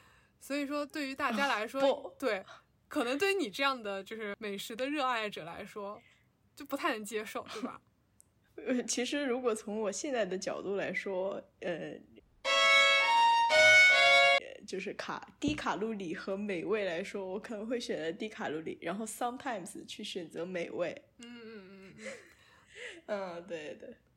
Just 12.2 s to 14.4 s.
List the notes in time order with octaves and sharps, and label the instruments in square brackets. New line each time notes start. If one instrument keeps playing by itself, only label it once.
[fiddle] C#5 E5
A#5
D#5 F#5
C#5 F5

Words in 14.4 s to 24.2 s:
就是卡低卡路里和美味来说，我可能会选择低卡路里，然后 sometimes 去选择美味。嗯嗯嗯嗯，嗯，对对